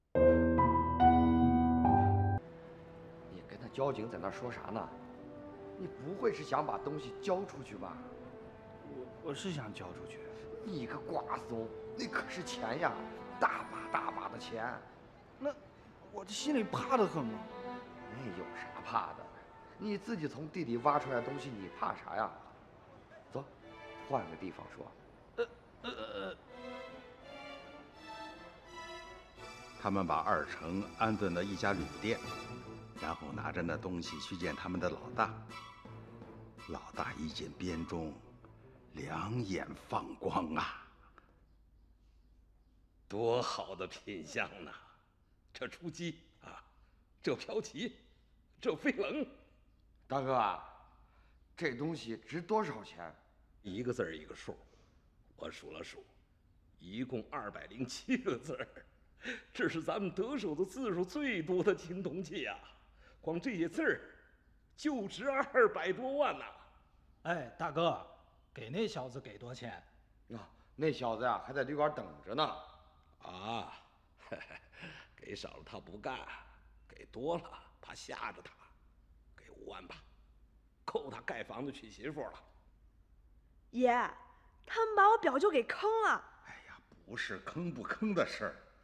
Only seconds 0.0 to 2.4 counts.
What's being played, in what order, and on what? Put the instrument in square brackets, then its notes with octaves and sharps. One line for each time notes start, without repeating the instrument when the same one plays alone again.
[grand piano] E2 C5
B2 B5
E2 F#5
B2
G2 G5